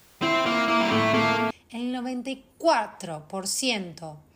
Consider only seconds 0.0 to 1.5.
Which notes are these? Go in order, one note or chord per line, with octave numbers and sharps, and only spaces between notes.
C4 E4
A#3 E4
A#3 E4
G3
A2 A3
A3 A#3